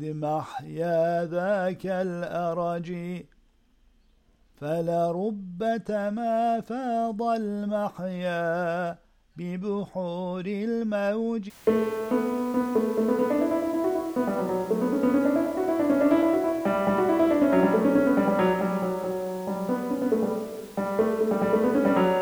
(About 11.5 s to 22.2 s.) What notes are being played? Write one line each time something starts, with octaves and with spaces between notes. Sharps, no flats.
A3
B3
B3
A3
A3
B3
B3
D4
E4
E4
E4
E4
F#4
E4
B3
G3
F#3
F#3
A3
B3
C#4
B3
C#4
D4
E4
E4
F#4
E4
D4
C#4
D4
E4
E4
F#4
E4
G3
G3
F#4
E4
E4
D4
C#4
F#3
G3
A3
C#4
C#4
B3
G3
G3
F#3
G3
F#3
F#3
G3
B3
C#4
B3
A3
G3
G3
A3
A3
G3
G3
A3
B3
C#4
G3
F#3